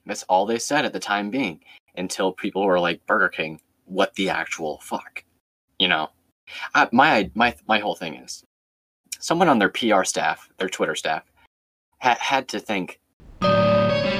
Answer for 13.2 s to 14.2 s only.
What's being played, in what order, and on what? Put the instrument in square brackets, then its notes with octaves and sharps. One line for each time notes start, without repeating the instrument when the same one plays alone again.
[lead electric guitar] A2 F#3 [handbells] D5 D#6
[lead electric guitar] C#5
G3 G4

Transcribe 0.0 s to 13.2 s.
That's all they said at the time being until people were like, Burger King, what the actual fuck? You know, I, my my my whole thing is someone on their PR staff, their Twitter staff, ha- had to think,